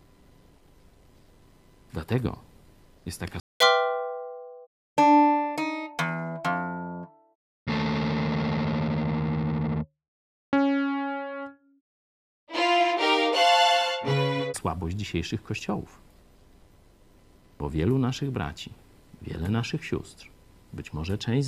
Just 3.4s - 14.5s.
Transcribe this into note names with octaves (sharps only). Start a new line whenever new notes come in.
B4 E5 G5 C6 D6 F6
D4
D#4
E2
F2
D#2 A3
C#4
E4 F4
D#4 G4 A#4 F5
C5 F5 A5 C#6 F#6
C#3 B4